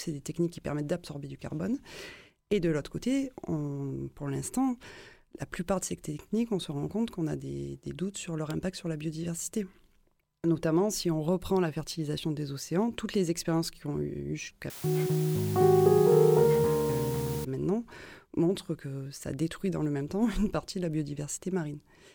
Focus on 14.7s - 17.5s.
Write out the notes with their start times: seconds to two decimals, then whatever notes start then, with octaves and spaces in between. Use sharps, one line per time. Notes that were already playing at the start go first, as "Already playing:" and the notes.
14.84 D#3 F#4
15.10 D#3
15.35 G#2
15.56 F#4
15.60 D#3 G4
15.85 F#3 G#4
16.06 A#4
16.11 D#3 A4
16.37 D2 A#4
16.63 D2
16.89 C3
17.13 D2